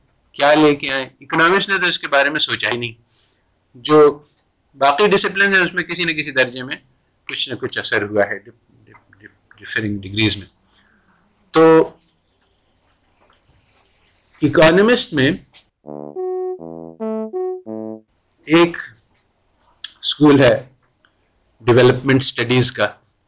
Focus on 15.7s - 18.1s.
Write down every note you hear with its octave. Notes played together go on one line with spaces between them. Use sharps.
D2
F#4
E2
A3
F#4
A2